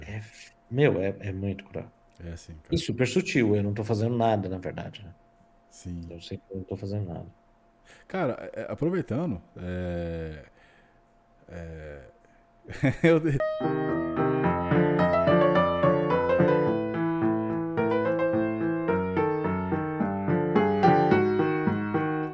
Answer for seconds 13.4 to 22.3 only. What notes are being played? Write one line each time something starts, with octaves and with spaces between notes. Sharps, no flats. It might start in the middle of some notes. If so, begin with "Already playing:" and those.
Already playing: D#5
C3 D#3
E2
C3 D#3
F2
D3 F3
F2 D#5
E5
D3 F3 D5
C#5
F2 D5
D3 F3 C#5
F2 B4
C5
D3 F3
B4
A2
E3
A2
E3
A2 A#4
B4
E3 C5
C5
A2
E3
F#2 A#4
D#3 A4
F#2
D#3
G2
D3 F3
G2 G#4
D3 F3 G4
G#2 F#4
D#3
G#2
D#3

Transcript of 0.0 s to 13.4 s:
É, meu, é, é muito cruel. É assim, cara. E super sutil, eu não tô fazendo nada, na verdade, né? Sim. Eu sei que eu não tô fazendo nada. Cara, é, aproveitando, é, é, eu,